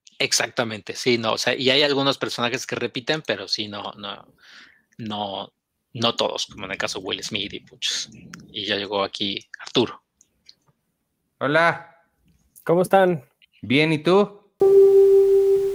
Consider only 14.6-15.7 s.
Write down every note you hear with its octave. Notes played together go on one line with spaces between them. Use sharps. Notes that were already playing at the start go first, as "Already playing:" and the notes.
G4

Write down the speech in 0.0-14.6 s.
Exactamente, sí, no, o sea, y hay algunos personajes que repiten, pero sí, no, no, no, no todos, como en el caso de Will Smith y muchos. Y ya llegó aquí Arturo. Hola. ¿Cómo están? Bien, ¿y tú?